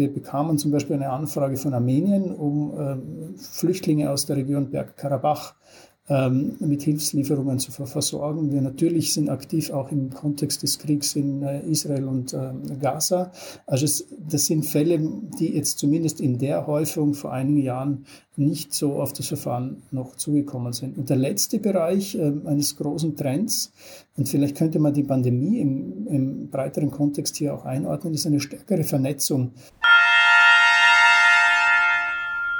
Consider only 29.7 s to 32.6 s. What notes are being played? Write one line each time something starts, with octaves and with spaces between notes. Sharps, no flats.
D#4 F5 A5 A#5 F6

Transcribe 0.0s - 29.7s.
Wir bekamen zum Beispiel eine Anfrage von Armenien, um Flüchtlinge aus der Region Bergkarabach ähm, mit Hilfslieferungen zu versorgen. Wir natürlich sind aktiv auch im Kontext des Kriegs in äh, Israel und äh, Gaza. Also es, das sind Fälle, die jetzt zumindest in der Häufung vor einigen Jahren nicht so auf das Verfahren noch zugekommen sind. Und der letzte Bereich äh, eines großen Trends, und vielleicht könnte man die Pandemie im, im breiteren Kontext hier auch einordnen, ist eine stärkere Vernetzung